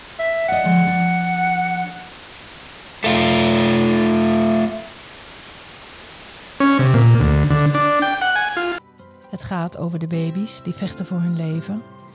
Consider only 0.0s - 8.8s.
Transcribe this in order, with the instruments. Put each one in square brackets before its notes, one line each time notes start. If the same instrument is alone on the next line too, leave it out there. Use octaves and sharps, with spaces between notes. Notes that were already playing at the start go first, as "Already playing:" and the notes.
[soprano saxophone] E5
[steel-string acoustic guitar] D5 D#5 [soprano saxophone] F#5
[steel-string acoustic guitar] D3 F3 G#3
F3 D4
[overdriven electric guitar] A3 F4
[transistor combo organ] C#4
C3
A#2
D2
D3
D4
G5
F#5
G#5
F4